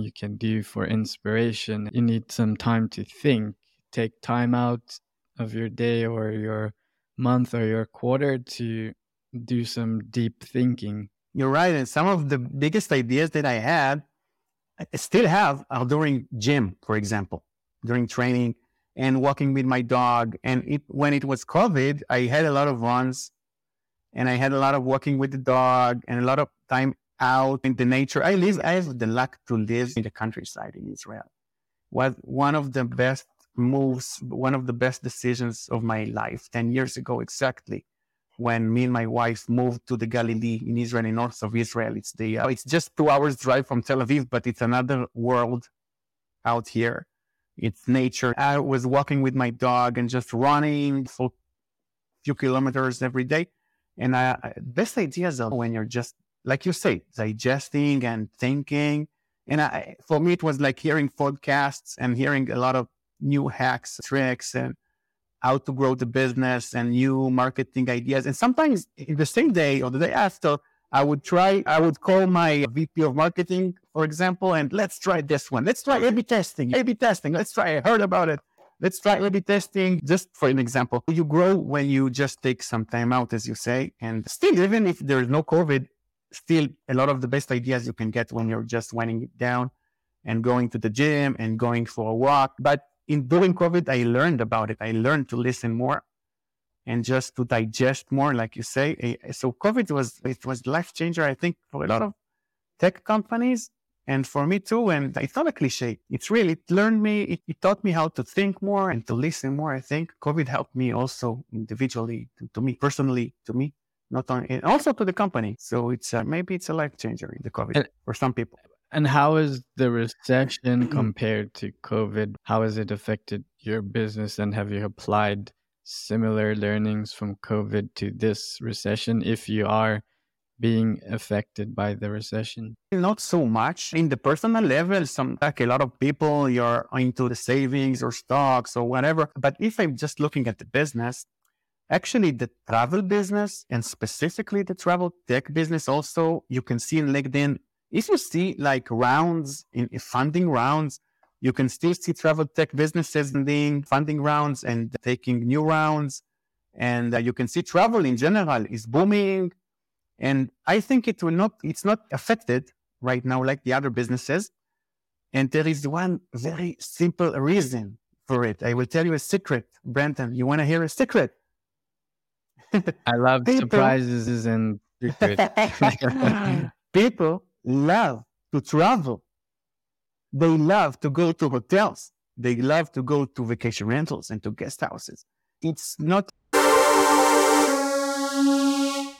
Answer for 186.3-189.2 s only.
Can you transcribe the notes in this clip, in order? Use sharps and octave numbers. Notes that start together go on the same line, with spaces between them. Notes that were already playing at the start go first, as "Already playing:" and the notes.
D4 G4 A4 A#4 C5 C6
C#4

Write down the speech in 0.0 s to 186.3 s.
you can do for inspiration, you need some time to think. Take time out of your day or your month or your quarter to do some deep thinking. You're right. And some of the biggest ideas that I had, I still have, are during gym, for example, during training and walking with my dog. And it, when it was COVID, I had a lot of runs and I had a lot of walking with the dog and a lot of time out in the nature. I live, I have the luck to live in the countryside in Israel. Was one of the best moves, one of the best decisions of my life 10 years ago exactly. When me and my wife moved to the Galilee in Israel, in north of Israel, it's the, uh, it's just two hours drive from Tel Aviv, but it's another world out here it's nature. I was walking with my dog and just running for a few kilometers every day. And I, best ideas are when you're just, like you say, digesting and thinking. And I, for me, it was like hearing podcasts and hearing a lot of new hacks, tricks, and how to grow the business and new marketing ideas. And sometimes in the same day or the day after, I would try, I would call my VP of marketing, for example, and let's try this one. Let's try A-B testing, A-B testing. Let's try, I heard about it. Let's try A-B testing. Just for an example, you grow when you just take some time out, as you say. And still, even if there's no COVID, still a lot of the best ideas you can get when you're just winding it down and going to the gym and going for a walk. But in during COVID, I learned about it. I learned to listen more and just to digest more, like you say. Eh, eh, so COVID was it was life changer, I think, for a lot of tech companies and for me too. And it's not a cliche. It's really it learned me. It, it, taught me how to think more and to listen more. I think COVID helped me also individually, to, to me personally, to me, not only and also to the company. So it's uh, maybe it's a life changer in the COVID and, for some people. And how is the recession compared to COVID? How has it affected your business? And have you applied similar learnings from COVID to this recession if you are being affected by the recession? Not so much in the personal level. Some like a lot of people, you're into the savings or stocks or whatever. But if I'm just looking at the business, actually the travel business and specifically the travel tech business also, you can see in LinkedIn, if you see like rounds in funding rounds, you can still see travel tech businesses doing funding rounds and taking new rounds. And uh, you can see travel in general is booming. And I think it will not, it's not affected right now like the other businesses. And there is one very simple reason for it. I will tell you a secret, Brendon. You want to hear a secret? I love People, surprises and. People love to travel. They love to go to hotels. They love to go to vacation rentals and to guest houses. It's not